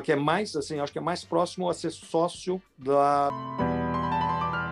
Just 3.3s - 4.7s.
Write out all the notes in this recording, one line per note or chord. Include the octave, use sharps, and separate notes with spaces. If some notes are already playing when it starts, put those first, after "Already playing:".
Already playing: C3 A3 B5 C6
E2 B2 G3 B5
C6
B5
A5
B5
C6
D6
F6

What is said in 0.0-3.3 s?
que é mais, assim, acho que é mais próximo a ser sócio da,